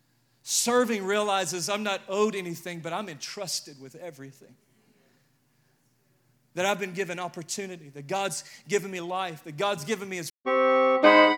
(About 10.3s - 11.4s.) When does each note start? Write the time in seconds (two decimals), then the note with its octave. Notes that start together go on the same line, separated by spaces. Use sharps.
10.46 C4 G4 C#6
11.03 G#3 D#4 G#4 C5 F#5 B5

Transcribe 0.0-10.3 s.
Serving realizes I'm not owed anything, but I'm entrusted with everything. That I've been given opportunity, that God's given me life, that God's given me His